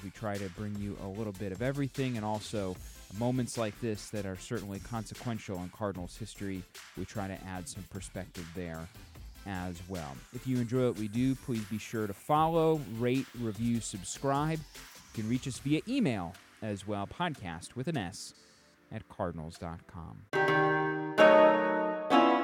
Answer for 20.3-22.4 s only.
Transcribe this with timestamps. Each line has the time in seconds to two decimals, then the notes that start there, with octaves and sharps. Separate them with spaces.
20.33 D#3 G4
20.48 D#3
21.18 F#3 A3 D#4 A#4 C#5 D#5
22.10 B3 C#4 E4 F4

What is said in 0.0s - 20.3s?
We try to bring you a little bit of everything and also moments like this that are certainly consequential in Cardinals history. We try to add some perspective there as well. If you enjoy what we do, please be sure to follow, rate, review, subscribe. You can reach us via email as well, podcast with an S at cardinals.com.